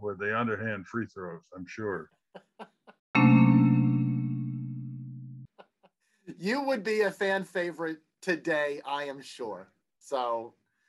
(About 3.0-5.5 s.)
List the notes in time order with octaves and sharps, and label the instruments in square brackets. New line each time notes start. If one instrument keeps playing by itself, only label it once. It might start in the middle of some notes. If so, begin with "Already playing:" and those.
[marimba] C3 F#3 A3 A#3 C#4 D4